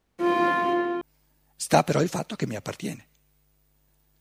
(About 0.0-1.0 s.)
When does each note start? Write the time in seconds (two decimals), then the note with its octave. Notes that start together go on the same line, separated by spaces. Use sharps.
0.21 F4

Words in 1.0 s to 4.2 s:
Sta però il fatto che mi appartiene.